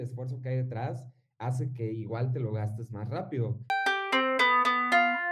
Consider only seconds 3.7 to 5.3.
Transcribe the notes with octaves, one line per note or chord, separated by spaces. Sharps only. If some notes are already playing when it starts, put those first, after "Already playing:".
Already playing: G5
G4
C4
B3
B3
F4